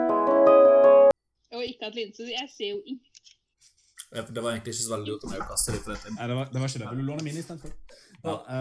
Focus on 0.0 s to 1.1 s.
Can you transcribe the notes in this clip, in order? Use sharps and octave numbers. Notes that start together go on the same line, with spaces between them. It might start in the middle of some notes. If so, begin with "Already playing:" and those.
Already playing: B3 E4
G#3
C#4 E4
G#3 D#5
C#4 E4
G#3 C#5